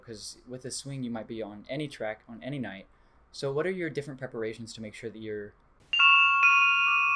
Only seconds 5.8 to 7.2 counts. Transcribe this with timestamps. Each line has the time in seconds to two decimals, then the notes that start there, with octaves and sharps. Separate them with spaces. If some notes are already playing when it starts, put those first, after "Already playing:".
5.93 F7
5.99 C#6 F6 E7
6.43 C#6 F6 D#7
6.86 D6 F6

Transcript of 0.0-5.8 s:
Because with a swing, you might be on any track on any night. So, what are your different preparations to make sure that you're